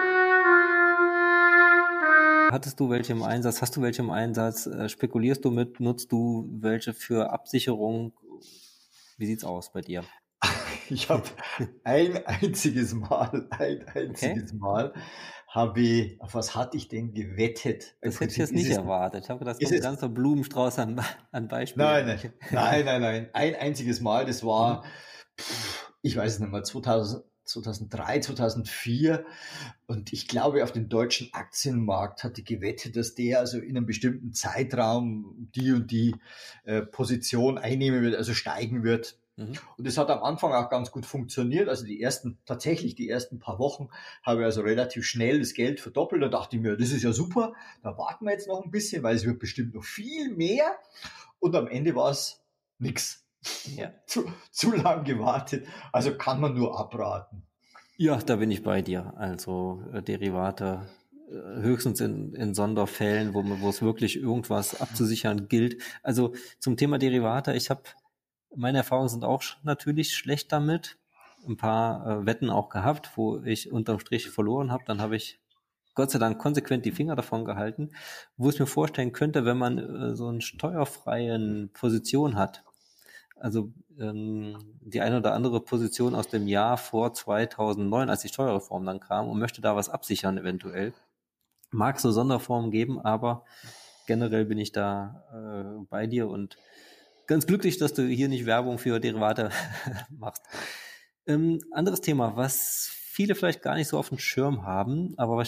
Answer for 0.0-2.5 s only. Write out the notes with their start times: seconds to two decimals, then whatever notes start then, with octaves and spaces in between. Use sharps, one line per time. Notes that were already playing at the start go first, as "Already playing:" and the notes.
Already playing: F#4
0.43 F4
0.97 F4
2.03 D#4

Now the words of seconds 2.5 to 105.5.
Hattest du welche im Einsatz? Hast du welche im Einsatz? Äh, spekulierst du mit? Nutzt du welche für Absicherung? Wie sieht's aus bei dir? Ich habe ein einziges Mal, ein einziges okay. Mal habe ich, auf was hatte ich denn gewettet? Das hätte ich jetzt nicht erwartet. Ich habe gedacht, das ist ein ganzer Blumenstrauß an, an Beispielen. Nein, nein, nein, nein, nein. Ein einziges Mal, das war, pff, ich weiß es nicht mehr, 2000, 2003, 2004. Und ich glaube, auf dem deutschen Aktienmarkt hatte gewettet, dass der also in einem bestimmten Zeitraum die und die äh, Position einnehmen wird, also steigen wird. Mhm. Und es hat am Anfang auch ganz gut funktioniert. Also die ersten, tatsächlich die ersten paar Wochen habe ich also relativ schnell das Geld verdoppelt. Da dachte ich mir, das ist ja super, da warten wir jetzt noch ein bisschen, weil es wird bestimmt noch viel mehr. Und am Ende war es nix. Ja. Zu, zu lang gewartet. Also kann man nur abraten. Ja, da bin ich bei dir. Also äh, Derivate äh, höchstens in, in Sonderfällen, wo, wo es wirklich irgendwas abzusichern gilt. Also zum Thema Derivate, ich habe meine Erfahrungen sind auch natürlich schlecht damit. Ein paar äh, Wetten auch gehabt, wo ich unterm Strich verloren habe. Dann habe ich Gott sei Dank konsequent die Finger davon gehalten. Wo ich mir vorstellen könnte, wenn man äh, so eine steuerfreien Position hat, also ähm, die eine oder andere Position aus dem Jahr vor 2009, als die Steuerreform dann kam und möchte da was absichern eventuell. Mag so Sonderformen geben, aber generell bin ich da äh, bei dir und ganz glücklich, dass du hier nicht Werbung für Derivate machst. Ähm, anderes Thema, was viele vielleicht gar nicht so auf dem Schirm haben, aber was